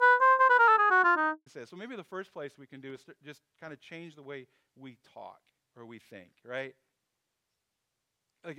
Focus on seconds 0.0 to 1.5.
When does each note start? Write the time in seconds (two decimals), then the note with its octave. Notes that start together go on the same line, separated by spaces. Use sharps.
0.01 B4
0.21 C5
0.39 C5
0.50 B4
0.59 A#4
0.68 A4
0.78 G#4
0.91 F#4
1.04 F4
1.16 D#4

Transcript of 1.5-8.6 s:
say. So maybe the first place we can do is just kind of change the way we talk or we think, right? Like,